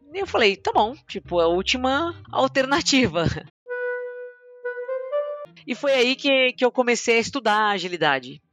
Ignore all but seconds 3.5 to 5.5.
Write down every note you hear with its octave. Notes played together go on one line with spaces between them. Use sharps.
B4
B4
C5
D5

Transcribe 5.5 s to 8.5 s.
E foi aí que, que eu comecei a estudar agilidade.